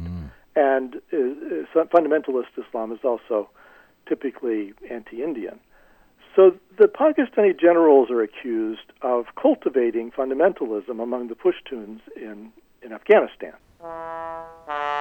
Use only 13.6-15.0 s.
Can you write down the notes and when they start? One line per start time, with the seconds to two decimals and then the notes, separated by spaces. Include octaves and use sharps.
13.83 E3
14.68 D3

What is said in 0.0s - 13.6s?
Mm. And uh, uh, fundamentalist Islam is also typically anti Indian. So the Pakistani generals are accused of cultivating fundamentalism among the Pashtuns in, in Afghanistan.